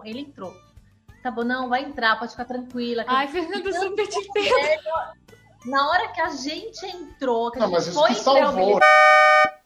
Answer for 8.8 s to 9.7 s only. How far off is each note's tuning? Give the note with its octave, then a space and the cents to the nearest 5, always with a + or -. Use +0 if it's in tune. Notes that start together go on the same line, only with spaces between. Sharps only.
D#5 -30 F#5 +40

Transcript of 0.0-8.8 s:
Ele entrou. Tá bom, não, vai entrar, pode ficar tranquila. Ai, Fernanda, super te entendo. Na hora que a gente entrou, que a não, gente mas isso foi que salvou,